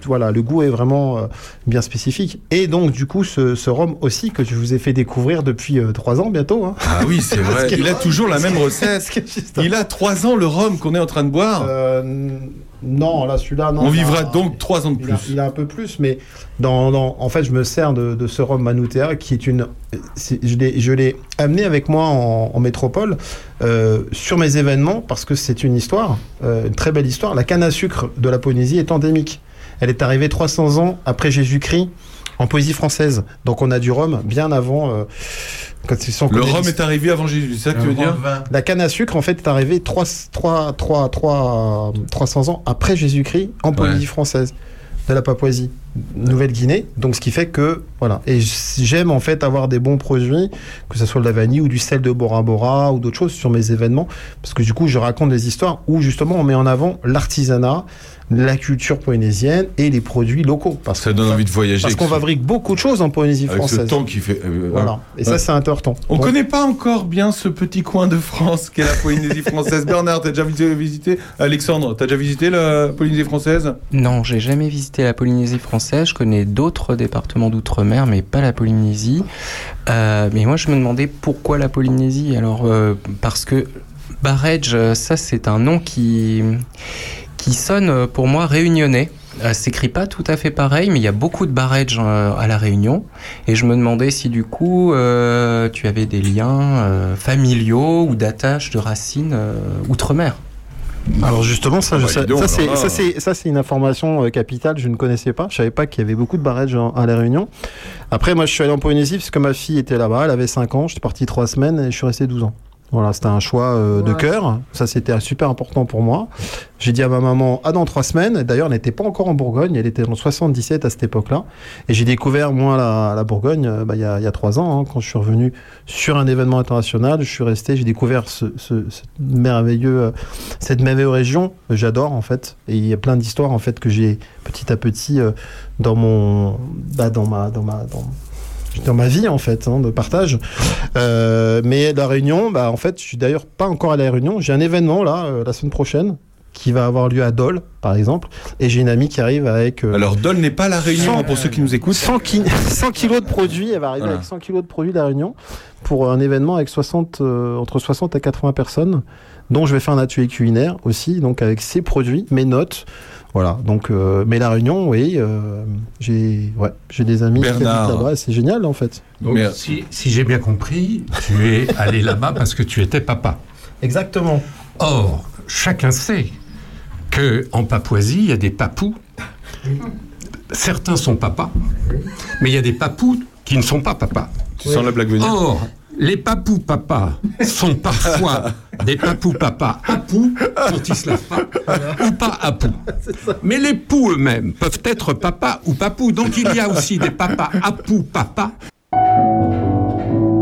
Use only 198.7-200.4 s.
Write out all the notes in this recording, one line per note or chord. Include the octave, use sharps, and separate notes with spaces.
A1 F#5
A2 E3
G1
G2 D3
A1
A2 E3